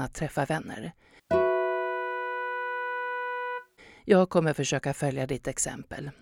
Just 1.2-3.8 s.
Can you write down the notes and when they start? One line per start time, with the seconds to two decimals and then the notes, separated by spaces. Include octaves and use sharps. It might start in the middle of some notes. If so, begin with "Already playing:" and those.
1.31 F#4 B4 E5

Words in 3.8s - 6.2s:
Jag kommer försöka följa ditt exempel.